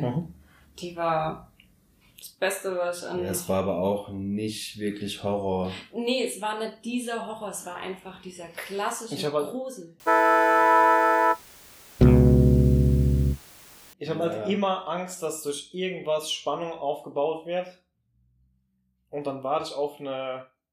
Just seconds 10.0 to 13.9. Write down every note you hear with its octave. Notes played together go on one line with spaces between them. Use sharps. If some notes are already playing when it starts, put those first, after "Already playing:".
E4 A4 B4
C#2 B2